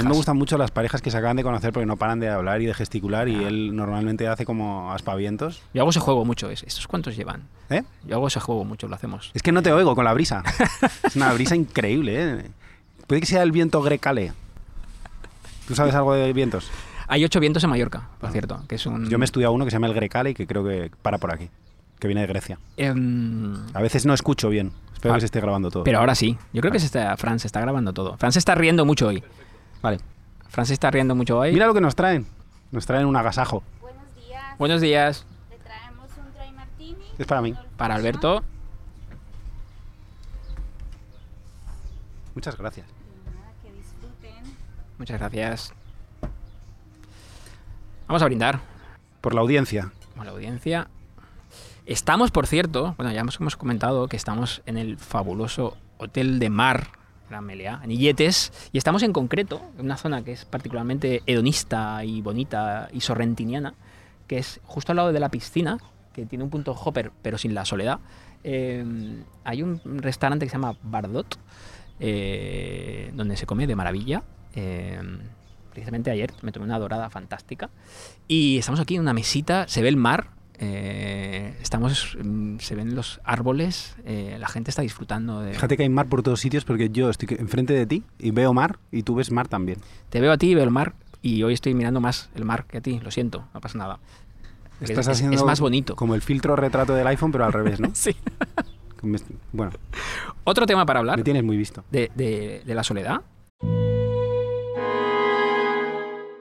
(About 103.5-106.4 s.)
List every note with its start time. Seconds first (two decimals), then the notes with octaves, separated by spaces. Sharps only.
103.63 A1 B4
104.77 D#3 A#3 B3 G#4 B5 C6